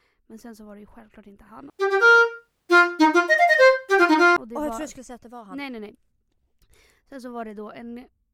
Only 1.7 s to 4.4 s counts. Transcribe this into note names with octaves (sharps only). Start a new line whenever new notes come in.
G4
G4
A#4
F4
D#4
F4
D#5
F5
D#5
C5
G4
F4
D#4
F4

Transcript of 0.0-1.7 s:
Men sen så var det ju självklart inte han.